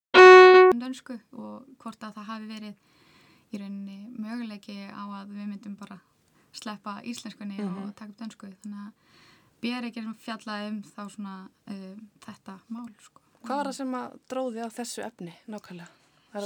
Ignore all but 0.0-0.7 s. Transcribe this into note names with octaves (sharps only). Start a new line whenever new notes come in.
F#4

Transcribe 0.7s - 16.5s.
um dönsku og hvort að það hafi verið í rauninni möguleiki á að við myndum bara sleppa íslenskunni mm -hmm. og mhm. taka upp dönsku þannig að bér ekki fjallaði um þá svona um, þetta mál sko. Hvað var það sem að dróði á þessu efni nákvæmlega? Er